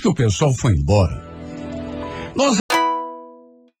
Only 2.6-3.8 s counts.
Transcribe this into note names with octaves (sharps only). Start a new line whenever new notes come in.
B3 E4 B5